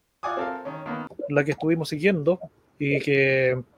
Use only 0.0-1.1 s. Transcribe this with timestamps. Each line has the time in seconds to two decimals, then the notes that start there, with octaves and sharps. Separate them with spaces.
0.23 F4 D5 F#5 G#5 D6 D#6
0.37 C4 A4 A#4 F5
0.65 D#3 C#4
0.86 D#3 A#3 B3